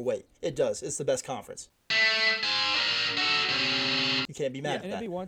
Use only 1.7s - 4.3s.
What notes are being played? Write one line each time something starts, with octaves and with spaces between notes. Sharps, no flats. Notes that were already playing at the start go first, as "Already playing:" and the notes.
A3
C5 G#5
D4 A#4
F#4 A4
C3 C#4